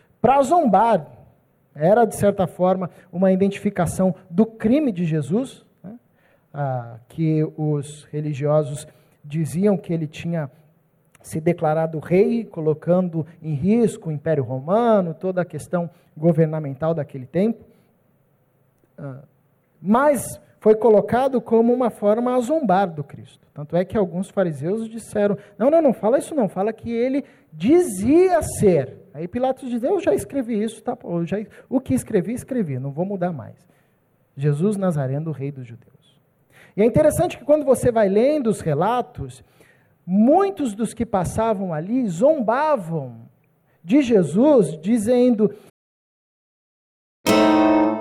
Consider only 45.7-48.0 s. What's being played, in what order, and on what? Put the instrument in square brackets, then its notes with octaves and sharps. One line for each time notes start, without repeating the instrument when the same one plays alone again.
[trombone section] A2 [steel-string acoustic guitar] A3 A4 C5 [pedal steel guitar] D#4